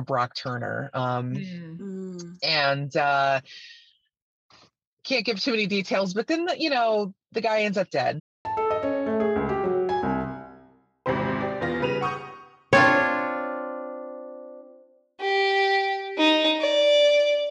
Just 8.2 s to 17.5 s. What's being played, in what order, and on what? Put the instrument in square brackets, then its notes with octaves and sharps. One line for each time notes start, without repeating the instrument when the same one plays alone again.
[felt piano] A5
A4
D#5
C#4
A3
G#4
C#2
G4
F#3
G#5
C2
[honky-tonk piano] G#1 E2 C3 C5
G4 D5
E2 B3 F4 A#6
C#3 G3 B4 D#7 F7
F#5 C#6 D#6 G6
[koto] C4 D4 F4 [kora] C#5
[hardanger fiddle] G4
D#4
D5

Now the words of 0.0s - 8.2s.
brock turner um mm. and uh can't give too many details but then you know the guy ends up dead.